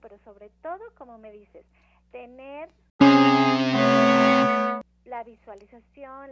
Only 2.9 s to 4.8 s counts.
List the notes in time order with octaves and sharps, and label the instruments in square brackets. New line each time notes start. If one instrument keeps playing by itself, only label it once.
[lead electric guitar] C3 [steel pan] C#4 [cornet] G#4
[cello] A3 C#5 [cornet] B3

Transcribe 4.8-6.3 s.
la visualización,